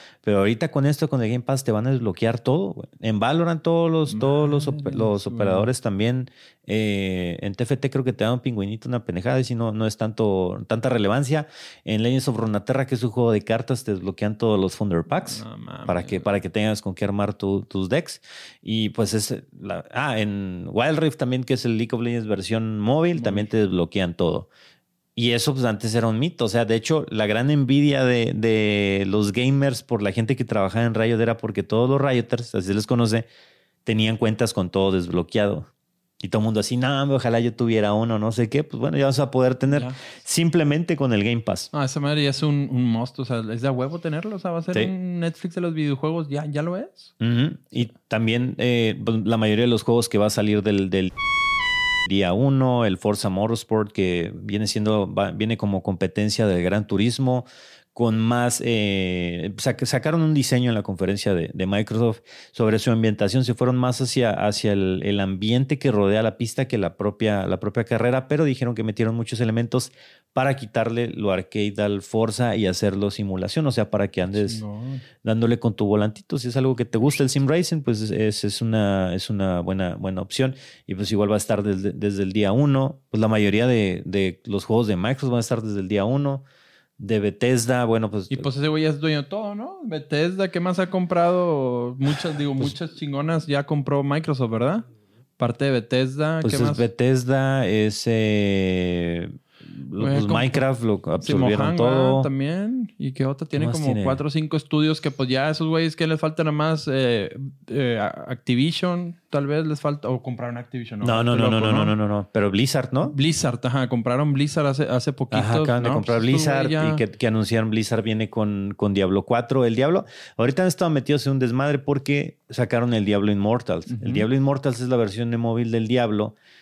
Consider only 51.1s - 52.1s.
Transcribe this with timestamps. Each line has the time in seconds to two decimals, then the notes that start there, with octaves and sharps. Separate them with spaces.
51.19 C#6
51.59 B5